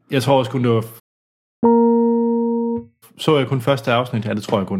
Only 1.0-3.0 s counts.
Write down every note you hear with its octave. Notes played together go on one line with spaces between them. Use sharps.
A#3 A#4 A#5